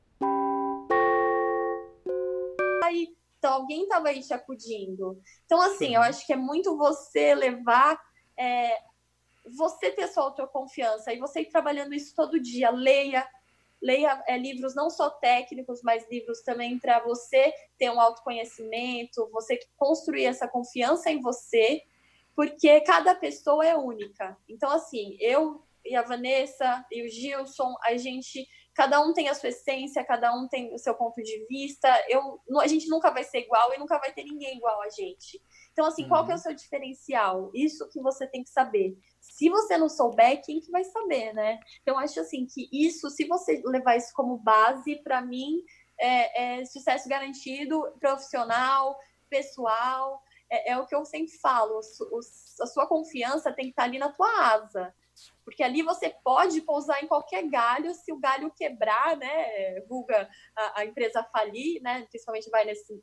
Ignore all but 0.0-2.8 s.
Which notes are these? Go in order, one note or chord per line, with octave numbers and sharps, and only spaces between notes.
C#4 G4 G5 B5
F4 A4 C5 G5 C#6 A#6
F#4 C5
F#4 D5 D6 G6 D7